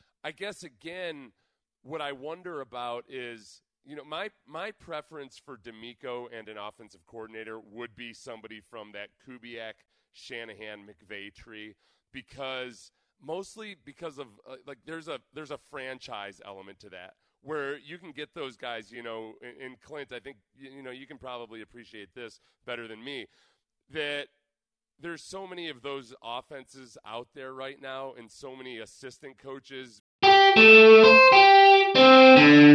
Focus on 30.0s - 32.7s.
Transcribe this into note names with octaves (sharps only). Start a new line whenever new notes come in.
G4
A3
C5
G4
C4
D3